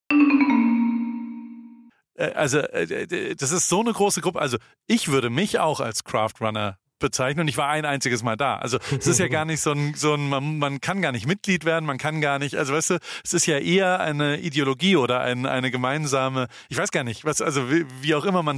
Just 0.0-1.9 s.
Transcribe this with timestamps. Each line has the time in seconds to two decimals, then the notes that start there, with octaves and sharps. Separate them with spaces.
0.10 D4
0.20 C#4
0.30 C4
0.41 B3
0.50 A#3